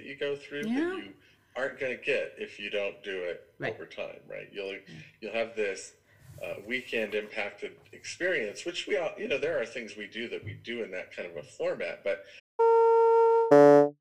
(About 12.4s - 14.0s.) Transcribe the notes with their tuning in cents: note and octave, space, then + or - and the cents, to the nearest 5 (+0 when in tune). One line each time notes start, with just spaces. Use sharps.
A#4 -30
D3 -25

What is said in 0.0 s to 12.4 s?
you go through Yeah. that you aren't going to get if you don't do it Right. over time, right? You'll you'll have this uh, weekend impacted experience, which we all, you know, there are things we do that we do in that kind of a format, but